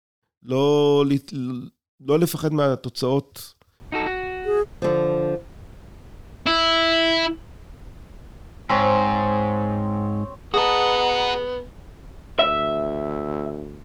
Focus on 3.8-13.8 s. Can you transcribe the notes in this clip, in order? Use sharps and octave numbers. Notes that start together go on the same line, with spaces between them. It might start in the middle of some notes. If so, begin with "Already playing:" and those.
D#4 F#4 A4
F#4
G#4
D3 F3
E4
G#2 C4 C#5
B3 F#4 G#4 B4 D#5 F#5 A5 A#5
D2 E5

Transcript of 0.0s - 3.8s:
לא, לא לפחד מהתוצאות